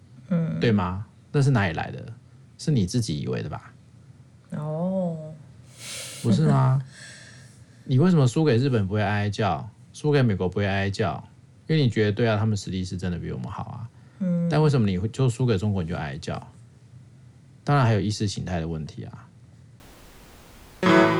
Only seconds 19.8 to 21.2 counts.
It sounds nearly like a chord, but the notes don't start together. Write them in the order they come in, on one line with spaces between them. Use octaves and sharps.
F#3 A2 E3